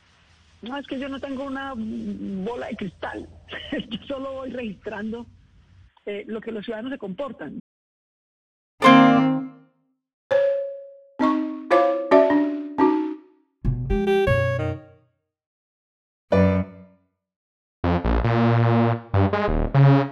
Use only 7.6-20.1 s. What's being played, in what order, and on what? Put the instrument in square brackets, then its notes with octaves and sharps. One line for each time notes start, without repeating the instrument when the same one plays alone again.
[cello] D#3 C4 [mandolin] A#3 C5 D5
[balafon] C5 C#5
C4 D#4 D#5 C#6
E4 F4 C5 C#5 F5 D6
C#4 F#4 D5 E5
D4
C#4 D#4 F#4
[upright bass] G1 B2
[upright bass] F3 G#3 [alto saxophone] G4
[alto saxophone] G4
[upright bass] F#2 B2 [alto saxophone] C#5
[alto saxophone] D#3
[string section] F#2 [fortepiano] B4 D5
[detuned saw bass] F2
A#1
A#2
G2
G#3
D#1
C#3